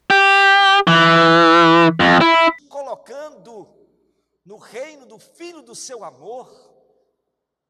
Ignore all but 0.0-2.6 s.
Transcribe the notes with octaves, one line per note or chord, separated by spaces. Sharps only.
G4
E3
F2
E4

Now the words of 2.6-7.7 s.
colocando no reino do Filho do seu amor.